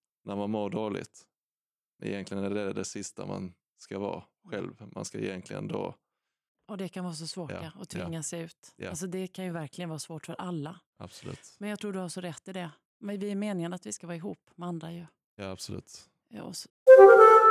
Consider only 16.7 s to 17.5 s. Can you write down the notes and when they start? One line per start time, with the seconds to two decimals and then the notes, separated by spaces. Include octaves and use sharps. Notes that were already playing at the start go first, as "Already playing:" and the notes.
16.87 C5
16.97 G4
17.07 A#4
17.17 A4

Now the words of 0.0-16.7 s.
när man mår dåligt. Egentligen är det det sista man ska vara själv. Man ska egentligen då... Och det kan vara så svårt ja, att tvinga ja. sig ut. Ja. Alltså det kan ju verkligen vara svårt för alla. Absolut. Men jag tror du har så rätt i det. Men vi är meningen att vi ska vara ihop med andra ju. Ja, absolut. Och,